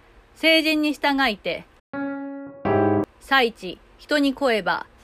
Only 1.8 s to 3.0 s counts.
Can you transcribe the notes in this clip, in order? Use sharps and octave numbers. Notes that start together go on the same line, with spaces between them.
C#4
G#2 E4 G4 C#5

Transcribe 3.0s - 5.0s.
祭地、人に来えば、